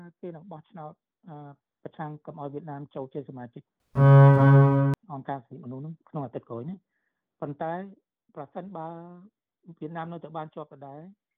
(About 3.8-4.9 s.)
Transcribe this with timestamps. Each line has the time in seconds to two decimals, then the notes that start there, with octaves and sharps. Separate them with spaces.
3.96 C#3
4.37 C#3